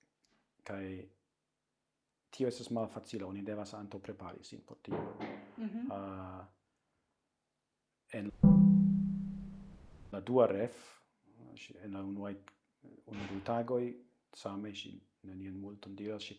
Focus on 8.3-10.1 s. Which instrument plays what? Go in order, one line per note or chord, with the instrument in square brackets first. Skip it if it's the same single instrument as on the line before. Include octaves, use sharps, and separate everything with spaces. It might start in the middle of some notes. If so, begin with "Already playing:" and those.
[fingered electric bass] E3 G3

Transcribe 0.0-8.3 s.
kaj tio estas malfacila, oni devas anto prepari sin por tio. Mm -hmm. uh, en